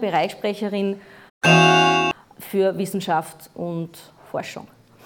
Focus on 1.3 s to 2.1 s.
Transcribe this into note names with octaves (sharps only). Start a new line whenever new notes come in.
E2 C#4 F#4 F5 G#5 G6 E7 F7